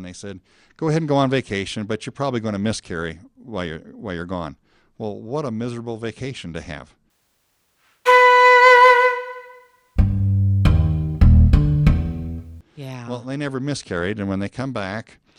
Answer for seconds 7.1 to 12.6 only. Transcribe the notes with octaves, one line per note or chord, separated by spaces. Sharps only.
B4
G2
D#2
D#1
D3
E2